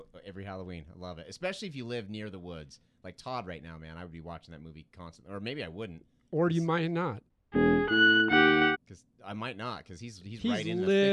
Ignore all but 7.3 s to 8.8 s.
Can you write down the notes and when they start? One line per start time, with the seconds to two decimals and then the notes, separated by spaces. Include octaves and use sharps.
7.54 E1 G#4
7.90 A2 F#6
8.30 D#2 G4 F#5